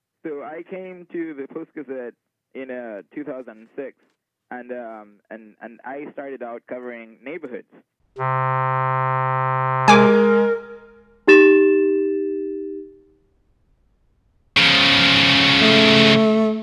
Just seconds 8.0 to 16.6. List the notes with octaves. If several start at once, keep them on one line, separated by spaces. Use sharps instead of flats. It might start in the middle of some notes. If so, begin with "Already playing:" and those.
C3
G#3 A#4 G#5 D6
D#4 G4 A6 E7
C#3 F3
A3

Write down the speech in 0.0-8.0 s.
So I came to the Post Gazette in uh, 2006, and um, and and I started out covering neighborhoods.